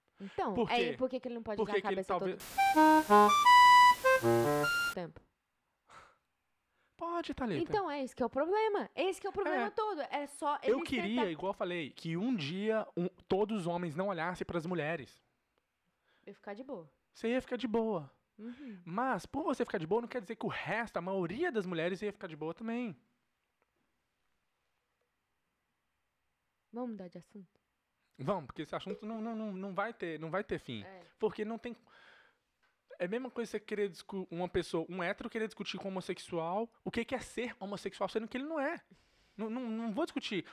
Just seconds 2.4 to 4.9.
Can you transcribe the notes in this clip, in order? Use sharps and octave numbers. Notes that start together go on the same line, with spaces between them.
G5
D#4
G#3
D6
B5
C5
A#2
D3
F6